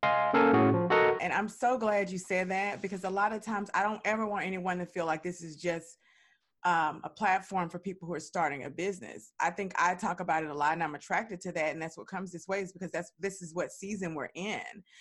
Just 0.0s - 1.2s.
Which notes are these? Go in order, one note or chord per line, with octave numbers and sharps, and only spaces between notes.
D#5 F5 G#5 C6
A#3 C#4 A4 A#4 F5 G#5
A2 C#4 F#4 G#4
F3
F#4 A4 A#4 D#5 F#5 A#5